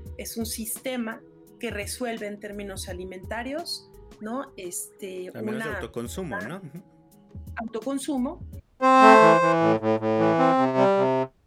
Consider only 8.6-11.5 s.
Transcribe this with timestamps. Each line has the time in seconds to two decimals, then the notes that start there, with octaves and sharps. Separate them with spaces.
8.82 C4 C5
9.02 A3
9.21 E3
9.41 E3
9.61 A2
9.80 A2
10.00 A2
10.19 E3
10.39 C4
10.58 C3
10.77 G3
10.97 C3